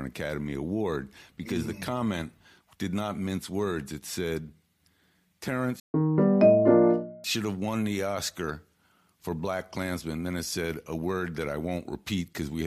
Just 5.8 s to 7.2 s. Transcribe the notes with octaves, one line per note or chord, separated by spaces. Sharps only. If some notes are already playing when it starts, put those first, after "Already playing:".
D#3
G3 B3
A2 D#5
F3 A#3 D4 F4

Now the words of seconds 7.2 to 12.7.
should have won the Oscar for BlacKkKlansman. Then it said a word that I won't repeat because we